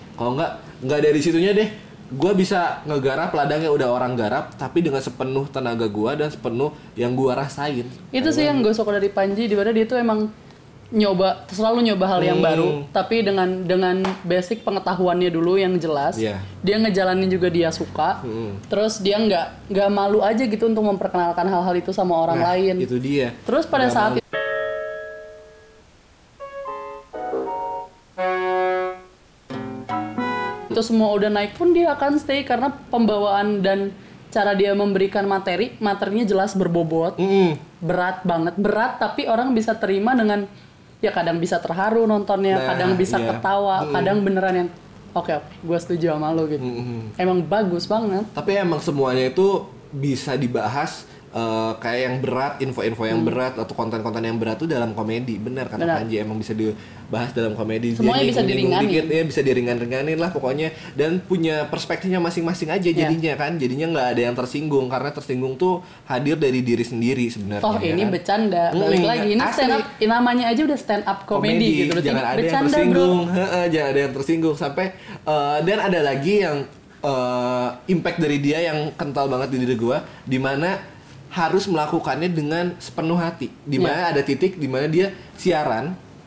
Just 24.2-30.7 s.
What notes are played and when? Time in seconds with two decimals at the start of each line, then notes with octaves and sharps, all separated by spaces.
24.33 A4 C#5 D#5
26.40 C#5
26.65 C#4 G#4 A5 C6
27.13 D2 B3 D#4 A4 F#5
27.32 C2
27.46 D#2 C#3 F#5 A#5
28.18 F#3
29.50 A2 C3
29.89 A2 D#4 C#5 F#5 B5 E6
30.18 F#3 B3 G#4 B4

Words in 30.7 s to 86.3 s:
itu semua udah naik pun dia akan stay karena pembawaan dan cara dia memberikan materi, materinya jelas berbobot, Mm-mm. berat banget, berat tapi orang bisa terima dengan ya kadang bisa terharu nontonnya, Nah, kadang bisa iya. ketawa, Mm. kadang beneran yang oke, gue setuju sama lo gitu. Mm-mm. Emang bagus banget. Tapi emang semuanya itu bisa dibahas eh, kayak yang berat, info-info yang berat atau konten-konten yang berat tuh dalam komedi, benar kata Hmm. Benar. Panji emang bisa dibahas dalam komedi. Semuanya bisa diringanin. dikit, ya bisa diringan-ringanin lah pokoknya dan punya perspektifnya masing-masing aja Iya. jadinya kan. Jadinya nggak ada yang tersinggung karena tersinggung tuh hadir dari diri sendiri sebenarnya. Toh ya ini kan? bercanda, Hmm, balik lagi ini asli. stand up, namanya aja udah stand up comedy gitu. berarti jangan ada yang tersinggung Heeh, jangan ada yang tersinggung sampai eh, dan ada lagi yang eh, impact dari dia yang kental banget di diri gua di mana harus melakukannya dengan sepenuh hati. Di Iya. mana ada titik di mana dia siaran